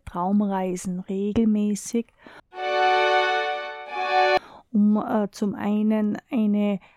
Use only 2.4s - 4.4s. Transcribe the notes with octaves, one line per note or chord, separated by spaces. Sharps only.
F#4 A4 D5 F#5
F#4 A4 D5 G#5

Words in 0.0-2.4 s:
Traumreisen regelmäßig,